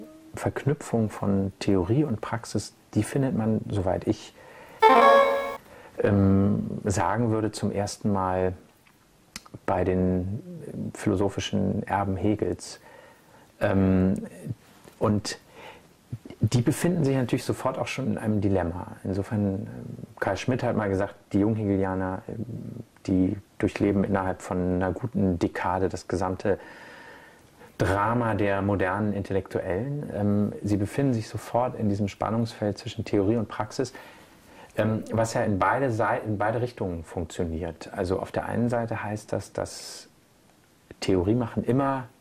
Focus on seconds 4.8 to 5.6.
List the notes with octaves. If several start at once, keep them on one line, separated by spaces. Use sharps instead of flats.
A4
C4
A#3
C#5